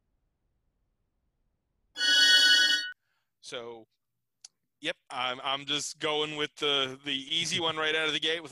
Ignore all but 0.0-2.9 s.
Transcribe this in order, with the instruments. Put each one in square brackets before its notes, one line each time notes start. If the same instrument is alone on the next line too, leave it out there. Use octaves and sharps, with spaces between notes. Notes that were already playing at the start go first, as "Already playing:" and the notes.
[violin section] F#6 G#6 A#6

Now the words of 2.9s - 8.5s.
so yep i'm, I'm just going with the the easy one right out of the gate with